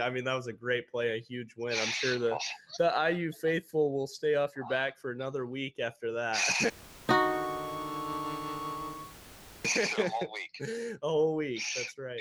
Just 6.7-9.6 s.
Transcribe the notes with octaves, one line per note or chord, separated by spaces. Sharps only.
D3 D#3 D#4 F#4 C#6